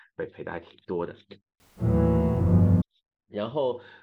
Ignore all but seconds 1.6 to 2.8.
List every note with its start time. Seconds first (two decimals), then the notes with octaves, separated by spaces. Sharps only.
1.80 D#2 A2 E3 F#3
2.40 G1 F2 B2 F3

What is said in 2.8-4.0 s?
然后